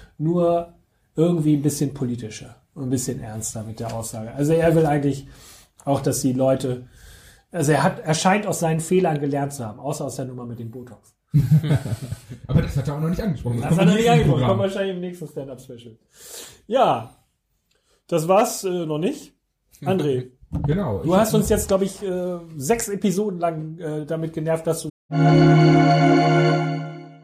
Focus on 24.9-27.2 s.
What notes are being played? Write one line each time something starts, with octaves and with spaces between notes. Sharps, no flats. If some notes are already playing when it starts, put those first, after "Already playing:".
D#3 C#4 F4 F5 F#6 C#7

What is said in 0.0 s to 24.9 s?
nur irgendwie ein bisschen politischer und ein bisschen ernster mit der Aussage. Also er will eigentlich auch, dass die Leute, also er hat, er scheint aus seinen Fehlern gelernt zu haben, außer aus der Nummer mit dem Botox. Aber das hat er auch noch nicht angesprochen. Das kommt hat er nicht angesprochen, Programm. kommt wahrscheinlich im nächsten Stand-Up-Special. Ja, das war's äh, noch nicht. André, Genau. Du hast uns jetzt, glaube ich, äh, sechs Episoden lang äh, damit genervt, dass du